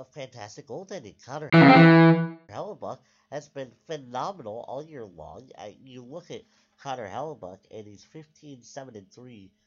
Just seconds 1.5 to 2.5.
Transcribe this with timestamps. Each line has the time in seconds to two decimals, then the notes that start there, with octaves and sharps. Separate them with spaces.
1.54 E3
1.61 C#3
1.68 C4
1.75 E3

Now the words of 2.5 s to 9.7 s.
Hellebuyck has been phenomenal all year long. I, you look at Connor Hellebuyck, and he's 15 7 and 3